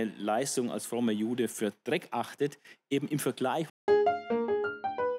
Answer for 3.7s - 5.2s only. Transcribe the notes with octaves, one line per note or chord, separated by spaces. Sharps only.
G#4
F5
A#3
G#4
F6
G5
B4